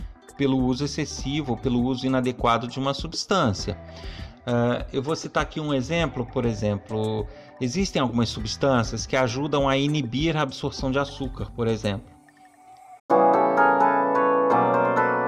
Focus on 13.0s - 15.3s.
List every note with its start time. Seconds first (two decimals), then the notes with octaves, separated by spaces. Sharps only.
13.10 C#3 E3 G3 B3 F#4 G#4
13.33 G4 A4
13.57 G#4 A#4
13.80 A4 B4
14.15 B4 C#5
14.50 B2 F#3 A#3 C#4 C5 D5
14.74 A#4 C5
14.85 C5
14.96 A4 B4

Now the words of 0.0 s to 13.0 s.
pelo uso excessivo, pelo uso inadequado de uma substância. Uh, eu vou citar aqui um exemplo, por exemplo, existem algumas substâncias que ajudam a inibir a absorção de açúcar, por exemplo